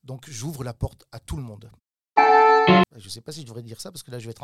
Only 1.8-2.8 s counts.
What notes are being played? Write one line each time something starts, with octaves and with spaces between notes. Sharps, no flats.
C#4 A4 F#5 G#5 A5
F#3 F4